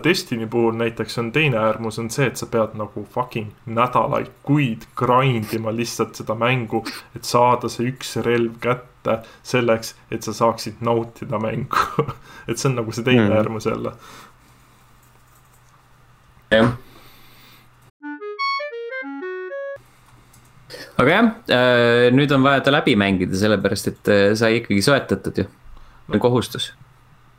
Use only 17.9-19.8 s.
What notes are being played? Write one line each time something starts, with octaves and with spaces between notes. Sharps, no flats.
D4
G#4
C#6
D5
A#4
C5
C#4
F#4
C#5